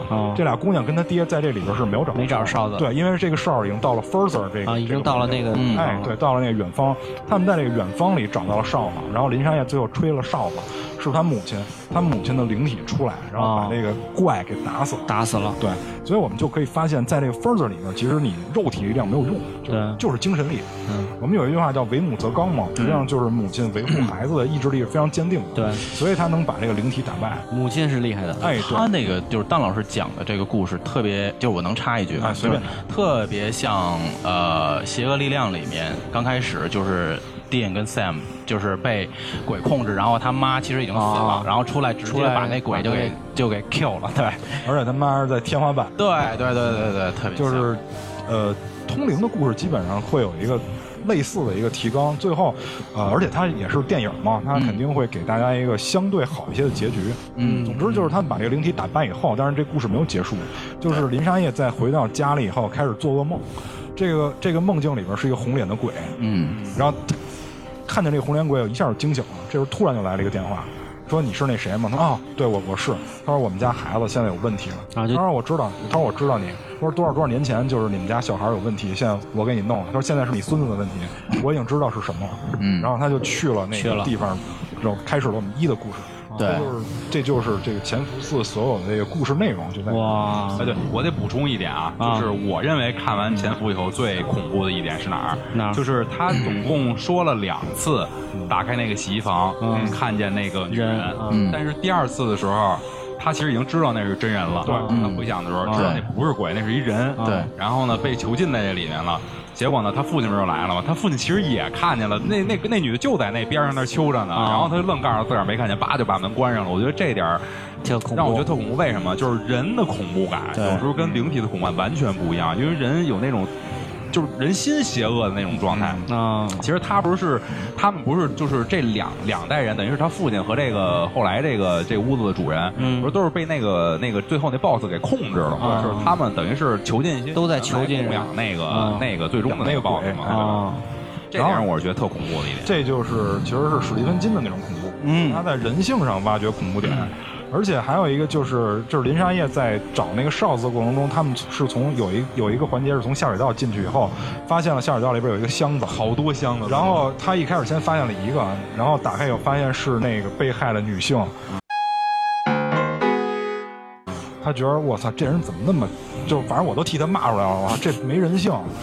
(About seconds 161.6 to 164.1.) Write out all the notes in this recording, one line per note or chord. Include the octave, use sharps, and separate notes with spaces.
G#5
D2
D#2 C5
G#3 B3 F#4 G#4